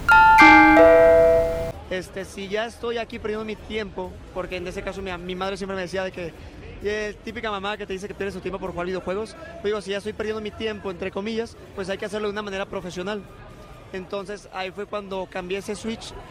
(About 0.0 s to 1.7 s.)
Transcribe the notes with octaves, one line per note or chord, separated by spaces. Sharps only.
A5 F6
D#4 G#5 D6 G6 C7 D7
B4 E5